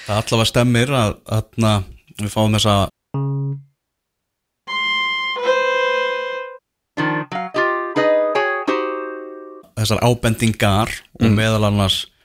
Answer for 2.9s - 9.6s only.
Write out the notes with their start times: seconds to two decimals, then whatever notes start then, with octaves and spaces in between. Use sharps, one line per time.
3.14 C#3
4.68 C6
5.39 B4 C5
6.97 D#3 F3 D4
7.32 F#3 F5
7.54 F4 G4 D#5
7.96 D#4 G#4 B4 D#5
8.35 F#4 G#4 C#5 G5 G#5
8.67 D#4 F#4 G4 C5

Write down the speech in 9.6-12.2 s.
þessar ábendingar og meðal annars